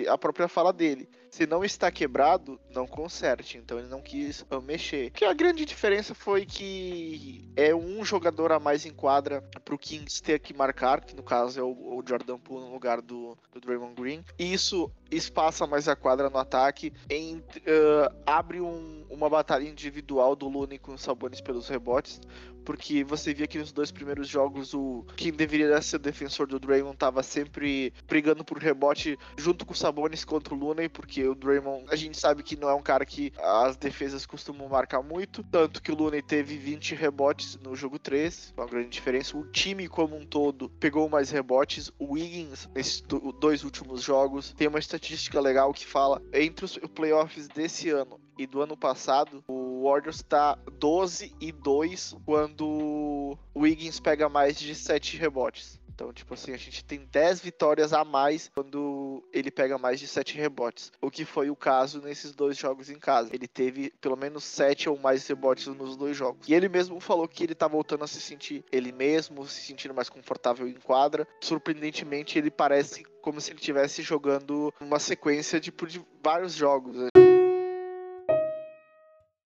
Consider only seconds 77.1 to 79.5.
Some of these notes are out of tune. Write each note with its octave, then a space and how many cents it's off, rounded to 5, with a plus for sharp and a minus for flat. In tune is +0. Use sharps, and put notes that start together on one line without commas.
F#4 -15
D#5 +15